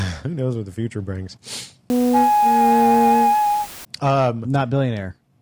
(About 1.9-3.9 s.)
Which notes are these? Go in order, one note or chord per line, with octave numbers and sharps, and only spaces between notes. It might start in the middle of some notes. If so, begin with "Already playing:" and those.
Already playing: B3
G#5
A#3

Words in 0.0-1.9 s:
who knows what the future brings?